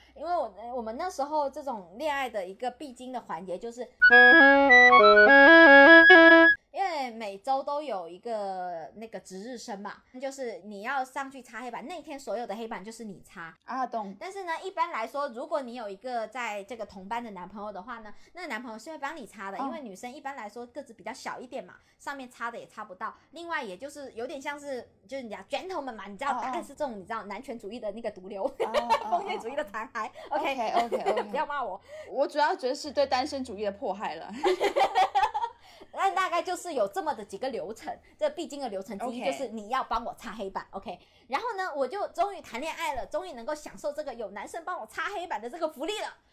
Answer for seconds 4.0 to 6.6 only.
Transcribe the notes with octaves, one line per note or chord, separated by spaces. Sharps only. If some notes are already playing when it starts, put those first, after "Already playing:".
F#6
B3 G#6
E4
C#4
B3 B6
C#6
G#3 E6
F#6
C#4 G#6
E4
C#4
E4
F#4
E4
E4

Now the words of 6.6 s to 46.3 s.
因为每周都有一个那个值日生嘛，那就是你要上去擦黑板，那天所有的黑板就是你擦。啊，懂。但是呢，一般来说，如果你有一个在这个同班的男朋友的话呢，那男朋友是会帮你擦的，哦因为女生一般来说个子比较小一点嘛，上面擦的也擦不到。另外，也就是有点像是就是你讲 gentleman 嘛，你知道，大概是这种你知道男权主义的那个毒瘤，哦 封建主义的残骸。OK OK，OK，OK 不要骂我。我主要觉得是对单身主义的迫害了。那大概就是有这么的几个流程，这必经的流程之一就是你要帮我擦黑板，OK。然后呢，我就终于谈恋爱了，终于能够享受这个有男生帮我擦黑板的这个福利了。